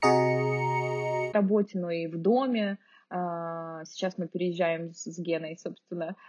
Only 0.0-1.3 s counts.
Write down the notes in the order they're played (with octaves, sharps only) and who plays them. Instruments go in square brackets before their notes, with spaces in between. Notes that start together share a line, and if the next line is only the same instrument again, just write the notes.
[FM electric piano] C3 F#4 G#4 D#5 A#5 C#7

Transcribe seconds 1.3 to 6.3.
работе, но и в доме. А, сейчас мы переезжаем с Геной, собственно,